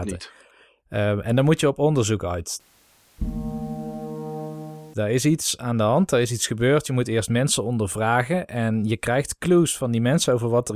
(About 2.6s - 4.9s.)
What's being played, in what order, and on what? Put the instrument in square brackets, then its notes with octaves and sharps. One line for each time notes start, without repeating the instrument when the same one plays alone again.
[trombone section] D#3 [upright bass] A3 A#3